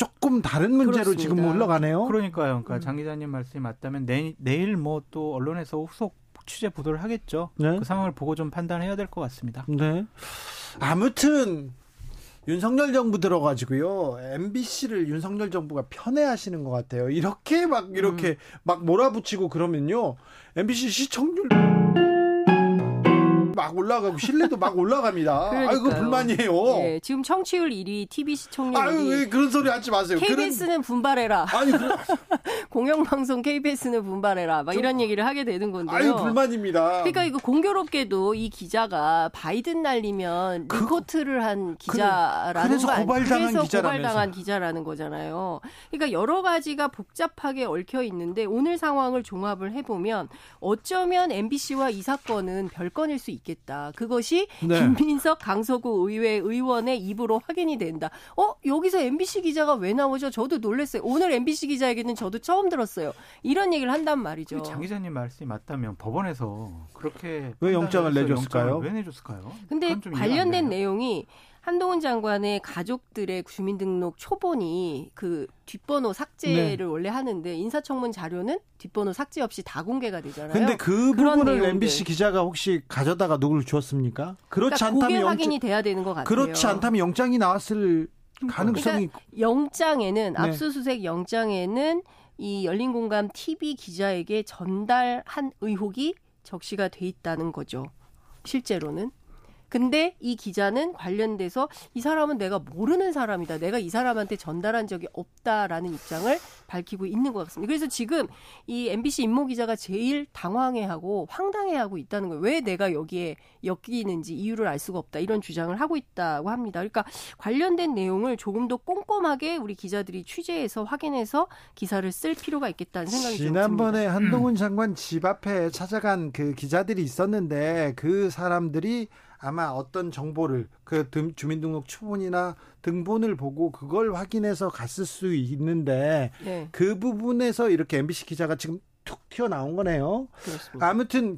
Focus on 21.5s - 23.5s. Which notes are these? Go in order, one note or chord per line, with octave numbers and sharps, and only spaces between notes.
F2 A#2 D3 G#3
F4
F#3 G#5
B1
E3 F#3 B3 C5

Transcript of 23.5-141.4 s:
막 올라가고 신뢰도 막 올라갑니다. 아이고 불만이에요. 네, 지금 청취율 1위, TV 시청률 아유, 1위. 왜 그런 소리 하지 마세요. KBS는 그런... 분발해라. 아니 그... 공영방송 KBS는 분발해라. 막 저... 이런 얘기를 하게 되는 건데요. 아유 불만입니다. 그러니까 이거 공교롭게도 이 기자가 바이든 날리면 그... 리포트를 한 기자라는 그 래서 고발당한 기자라면서. 기자라는 거잖아요. 그러니까 여러 가지가 복잡하게 얽혀 있는데 오늘 상황을 종합을 해보면 어쩌면 MBC와 이 사건은 별건일 수 있겠다. 그것이 네. 김민석 강서구 의회 의원의 입으로 확인이 된다. 어 여기서 MBC 기자가 왜 나오죠? 저도 놀랐어요. 오늘 MBC 기자 에게는 저도 처음 들었어요. 이런 얘기를 한단 말이죠. 장 기자님 말씀이 맞다면 법원에서 그렇게 왜 영장을 내줬을까요? 영장을 왜 내줬을까요? 근데 관련된 내용이 한동훈 장관의 가족들의 주민등록 초본이 그 뒷번호 삭제를 네. 원래 하는데 인사청문 자료는 뒷번호 삭제 없이 다 공개가 되잖아요. 근데 그 부분을 내용들. MBC 기자가 혹시 가져다가 누구를 주었습니까? 그렇지 그러니까 않다면 영장, 확인이 돼야 되는 것 같아요. 그렇지 않다면 영장이 나왔을 가능성이 그러니까 영장에는 네. 압수수색 영장에는 이 열린공감 TV 기자에게 전달한 의혹이 적시가 돼 있다는 거죠. 실제로는. 근데 이 기자는 관련돼서 이 사람은 내가 모르는 사람이다. 내가 이 사람한테 전달한 적이 없다라는 입장을 밝히고 있는 것 같습니다. 그래서 지금 이 MBC 임모 기자가 제일 당황해하고 황당해하고 있다는 거예요. 왜 내가 여기에 엮이는지 이유를 알 수가 없다. 이런 주장을 하고 있다고 합니다. 그러니까 관련된 내용을 조금 더 꼼꼼하게 우리 기자들이 취재해서 확인해서 기사를 쓸 필요가 있겠다는 생각이 듭니다. 지난번에 한동훈 장관 집 앞에 찾아간 그 기자들이 있었는데 그 사람들이 아마 어떤 정보를 그 주민등록 초본이나 등본을 보고 그걸 확인해서 갔을 수 있는데 네. 그 부분에서 이렇게 MBC 기자가 지금 툭 튀어나온 거네요. 그렇습니다. 아무튼